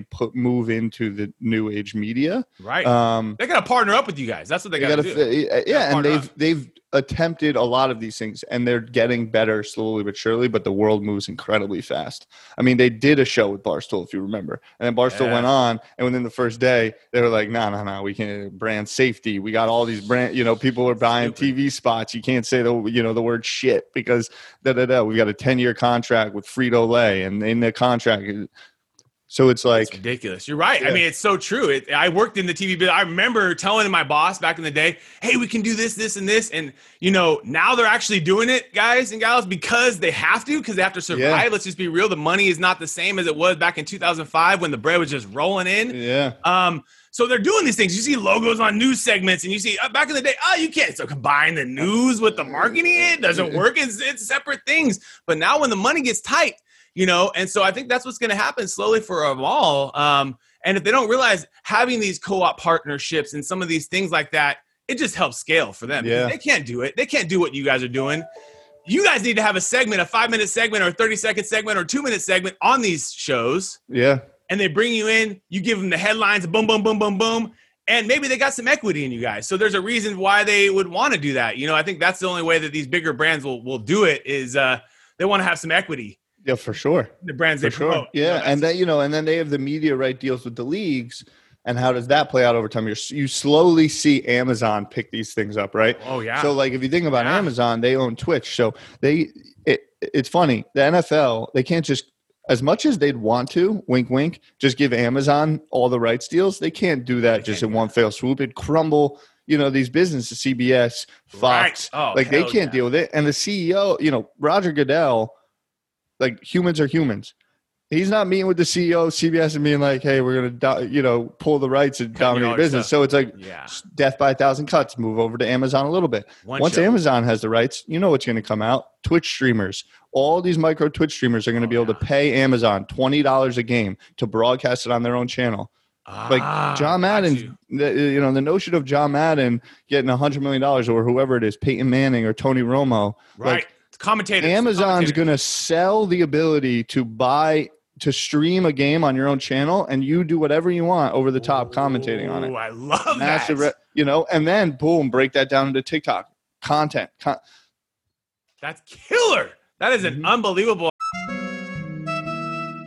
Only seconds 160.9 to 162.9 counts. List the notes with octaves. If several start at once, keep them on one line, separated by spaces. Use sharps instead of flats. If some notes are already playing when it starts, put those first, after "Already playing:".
E6
F#3 F5
G3 B3 C5 C#5
D#3
E5
D#3 A#3 E4 E5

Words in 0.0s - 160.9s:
put move into the new age media. Right. Um, they got to partner up with you guys. That's what they they got to do. yeah, and they've up. they've attempted a lot of these things, and they're getting better slowly but surely. But the world moves incredibly fast. I mean, they did a show with Barstool, if you remember, and then Barstool Yeah. went on, and within the first day, they were like, "No, no, no, we can brand safety. We got all these brand. You know, people are buying Stupid. TV spots. You can't say the you know the word shit because da da da. We got a ten year contract with Frito Lay, and in the contract." So it's like, ridiculous. You're right. I mean, it's so true. It, I worked in the TV business. I remember telling my boss back in the day, "Hey, we can do this, this, and this." And you know, now they're actually doing it, guys and gals, because they have to, because they have to survive. Yeah. Let's just be real. The money is not the same as it was back in 2005 when the bread was just rolling in. yeah. Um, so they're doing these things. You see logos on news segments, and you see uh, back in the day, oh, you can't so combine the news with the marketing. It doesn't work. It's it's separate things. But now when the money gets tight, you know, and so I think that's what's going to happen slowly for them all. Um, and if they don't realize having these co-op partnerships and some of these things like that, it just helps scale for them. Yeah. They can't do it. They can't do what you guys are doing. You guys need to have a segment, a five minute segment, or a 30 second segment, or two minute segment on these shows Yeah. and they bring you in, you give them the headlines, boom, boom, boom, boom, boom, and maybe they got some equity in you guys. So there's a reason why they would want to do that. You know, I think that's the only way that these bigger brands will will do it is uh, they want to have some equity. Yeah, for sure. The brands they For sure. promote. You know, Yeah, and then you know, and then they have the media right deals with the leagues. And how does that play out over time? You're, you slowly see Amazon pick these things up, right? oh yeah, So, like, if you think about Yeah. Amazon, they own Twitch. So they, it, it's funny. The NFL, they can't just, as much as they'd want to, wink, wink, just give Amazon all the rights deals. They can't do that just in one fell swoop. It'd crumble. You know these businesses, CBS, Fox, Right. Oh, like they can't yeah. deal with it. And the CEO, you know, Roger Goodell, like humans are humans. He's not meeting with the CEO of CBS and being like, "Hey, we're gonna, do, you know, pull the rights and dominate business." stuff. So it's like yeah, death by a thousand cuts. Move over to Amazon a little bit. One Once show. Amazon has the rights, you know what's going to come out. Twitch streamers, all these micro Twitch streamers are going to Oh, be able yeah. to pay Amazon twenty dollars a game to broadcast it on their own channel. Like Ah, John Madden, you. the, you know, the notion of John Madden getting a hundred million dollars or whoever it is, Peyton Manning or Tony Romo, right? like Commentators. Amazon's going to sell the ability to buy to stream a game on your own channel, and you do whatever you want over the top commentating on it Ooh, I love that. re- you know, and then boom, break that down into TikTok content. Con- That's killer. That is an Mhm. unbelievable